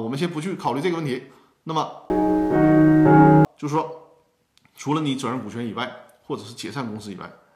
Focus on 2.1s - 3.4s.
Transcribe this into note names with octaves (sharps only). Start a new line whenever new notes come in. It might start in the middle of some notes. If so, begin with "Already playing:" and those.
Already playing: F#3 D#4 G#4
D#3 F#3 D#4 F#4
D#3 F#3 C#4 G#4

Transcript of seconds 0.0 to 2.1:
我们先不去考虑这个问题，那么。